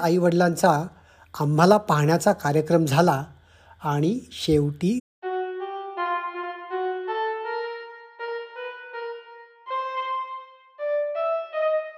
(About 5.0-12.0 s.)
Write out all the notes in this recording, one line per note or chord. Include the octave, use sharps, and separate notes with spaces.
F#4
G4
F4
F4
F#4
A4
A#4
A#4
B4
A#4
C5
D5
E5
D#5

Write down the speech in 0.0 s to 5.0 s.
आईवडिलांचा आम्हाला पाहण्याचा कार्यक्रम झाला आणि शेवटी